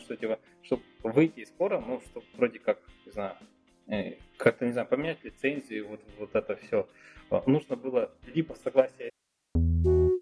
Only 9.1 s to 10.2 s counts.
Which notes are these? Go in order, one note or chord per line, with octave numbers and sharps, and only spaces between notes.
E2
F#4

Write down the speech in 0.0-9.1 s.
что типа, чтобы выйти из спора, ну, чтобы вроде как, не знаю, как-то, не знаю, поменять лицензию, вот, вот это все, а, нужно было либо согласие